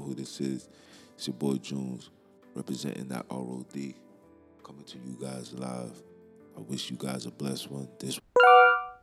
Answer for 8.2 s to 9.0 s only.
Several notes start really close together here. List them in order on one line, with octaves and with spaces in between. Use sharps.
B4 F6 F#5 D6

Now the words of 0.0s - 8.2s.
who this is. It's your boy Jones representing that ROD. Coming to you guys live. I wish you guys a blessed one. This